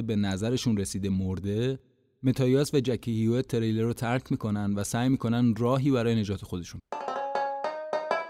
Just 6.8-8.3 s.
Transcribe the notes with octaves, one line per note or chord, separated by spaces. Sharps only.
D4
C#4
C4
C#4
C#4
D#4
D#4
E4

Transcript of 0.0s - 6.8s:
به نظرشون رسیده مرده متایاس و جکی هیوت تریلر رو ترک می‌کنن و سعی می‌کنن راهی برای نجات خودشون